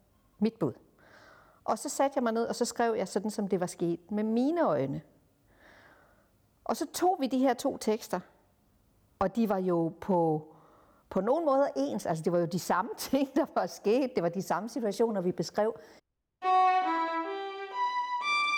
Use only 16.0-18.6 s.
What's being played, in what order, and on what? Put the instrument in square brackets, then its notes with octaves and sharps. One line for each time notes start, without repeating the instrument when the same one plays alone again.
[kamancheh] F#4
E4
G4
B5
D6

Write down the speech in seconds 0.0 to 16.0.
mit bud. Og så satte jeg mig ned, og så skrev jeg sådan, som det var sket, med mine øjne. Og så tog vi de her to tekster, og de var jo på, på nogen måder ens. Altså, det var jo de samme ting, der var sket. Det var de samme situationer, vi beskrev.